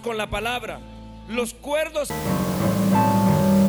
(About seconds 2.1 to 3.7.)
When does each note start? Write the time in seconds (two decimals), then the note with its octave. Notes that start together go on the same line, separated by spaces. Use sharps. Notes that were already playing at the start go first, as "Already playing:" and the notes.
Already playing: D#2 A3 A5 B5
2.25 F#1 F#2 F#3 C4
2.59 A1 A2 G3 C4
2.90 B1 A2 G3 C4 A5
3.26 F#2 D#3 G3